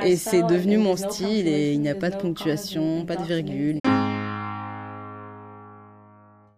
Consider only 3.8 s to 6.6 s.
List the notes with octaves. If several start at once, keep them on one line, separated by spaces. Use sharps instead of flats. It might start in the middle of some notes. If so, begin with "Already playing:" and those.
G#2 C4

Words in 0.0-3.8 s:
Et c'est devenu mon style et il n'y a pas de ponctuation, pas de virgule,